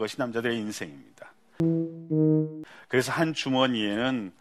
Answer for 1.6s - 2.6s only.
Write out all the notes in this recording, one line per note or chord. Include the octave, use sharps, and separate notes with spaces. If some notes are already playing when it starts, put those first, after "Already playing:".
Already playing: E3
D#3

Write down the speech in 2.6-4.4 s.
그래서 한 주머니에는